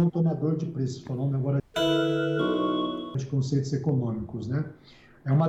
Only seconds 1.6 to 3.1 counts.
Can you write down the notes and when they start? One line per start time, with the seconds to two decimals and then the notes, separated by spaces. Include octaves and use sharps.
1.76 D3 E4 A#4 B4
2.39 B1 C#6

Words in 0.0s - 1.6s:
um tomador de preços, falando agora